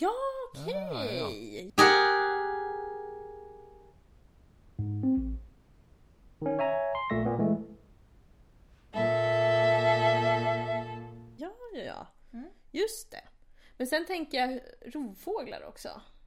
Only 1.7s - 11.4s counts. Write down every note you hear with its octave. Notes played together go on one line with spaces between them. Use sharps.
G4 G#4 A#4 F#5
G#2
C4
A1
D#3 C#4
C#5 E5 G#5 A#5
C6
A#1 A#2 A3 E5 C#6 A#6
A#2 B3
E3 G#3 A3
A#2 A4 E5